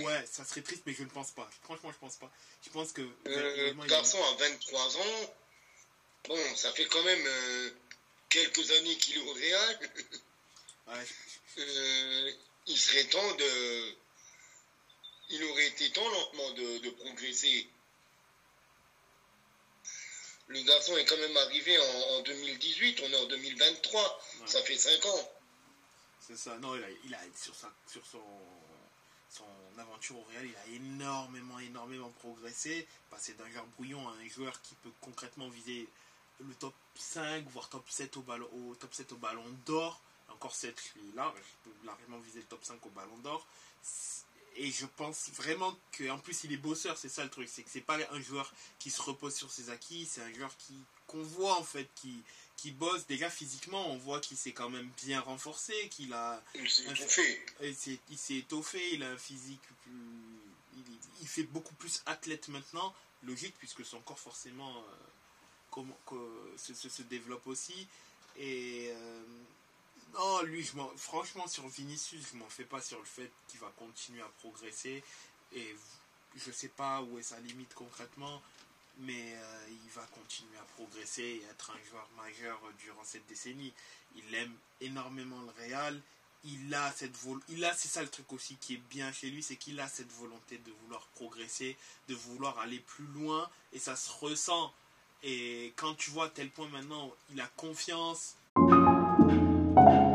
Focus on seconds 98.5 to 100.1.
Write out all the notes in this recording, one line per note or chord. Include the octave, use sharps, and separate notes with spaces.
F#2 F3 A#3 C#4 C6
D#6
G#5
F2 D#3 A#3
C#3 G#3 C4 F#5
F5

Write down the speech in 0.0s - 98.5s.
Ouais, ça serait triste, mais je ne pense pas. Franchement, je pense pas. Je pense que. Euh, le garçon a 23 ans. Bon, ça fait quand même euh, quelques années qu'il est au Real. ouais. Euh, il serait temps de. Il aurait été temps lentement de, de progresser le garçon est quand même arrivé en, 2018, on est en 2023, ça fait 5 ans. C'est ça, non, il a, il a sur, sa, sur son, son aventure au Real, il a énormément, énormément progressé, passé d'un joueur brouillon à un joueur qui peut concrètement viser le top 5, voire top 7 au ballon, au, top 7 au ballon d'or. Encore 7, là, je peux largement viser le top 5 au ballon d'or et je pense vraiment qu'en plus il est bosseur, c'est ça le truc, c'est que c'est pas un joueur qui se repose sur ses acquis, c'est un joueur qui qu'on voit en fait qui qui bosse déjà physiquement, on voit qu'il s'est quand même bien renforcé, qu'il a il s'est étoffé. Il s'est étoffé, il a un physique plus il, fait beaucoup plus athlète maintenant, logique puisque son corps forcément euh, comment, se, se, développe aussi et euh, non, lui, franchement, sur Vinicius, je m'en fais pas sur le fait qu'il va continuer à progresser. Et je sais pas où est sa limite concrètement, mais euh, il va continuer à progresser et être un joueur majeur durant cette décennie. Il aime énormément le Real. Il a cette il a c'est ça le truc aussi qui est bien chez lui, c'est qu'il a cette volonté de vouloir progresser, de vouloir aller plus loin et ça se ressent. Et quand tu vois à tel point maintenant, il a confiance,